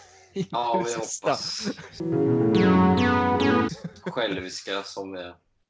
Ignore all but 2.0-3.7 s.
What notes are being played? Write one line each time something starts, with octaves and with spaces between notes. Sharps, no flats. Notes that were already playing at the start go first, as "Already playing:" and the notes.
Already playing: E3 F#3
C#3
B2
A2
G#2 F#3
F#2
G#2
B3
G#2
A2 C#4
B3